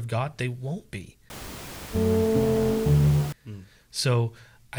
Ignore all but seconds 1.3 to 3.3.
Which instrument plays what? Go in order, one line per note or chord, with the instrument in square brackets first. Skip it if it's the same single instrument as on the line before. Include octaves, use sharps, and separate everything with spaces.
[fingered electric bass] F#2 [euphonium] A3
[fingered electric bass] E1 C3 C#4
D#2 D3